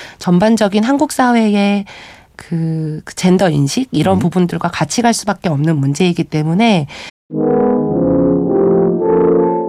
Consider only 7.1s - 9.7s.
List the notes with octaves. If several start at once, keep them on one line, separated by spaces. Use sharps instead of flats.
D#3 G#3 B3
E2 C#3 F3
A2 F3 A#3 D#4 G4
F3 A#3 C#4 F4 A4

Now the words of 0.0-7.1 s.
전반적인 한국 사회의 그, 그 젠더 인식 이런 음. 부분들과 같이 갈 수밖에 없는 문제이기 때문에